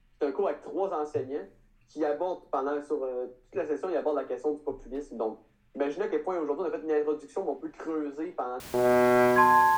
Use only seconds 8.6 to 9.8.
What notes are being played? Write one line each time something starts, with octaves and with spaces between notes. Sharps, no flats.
B2
A5 C6 G#6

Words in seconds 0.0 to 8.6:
C'est un cours avec trois enseignants qui abordent pendant sur euh, toute la session, ils abordent la question du populisme. Donc, imaginez à quel point aujourd'hui on a fait une introduction où on peut creuser pendant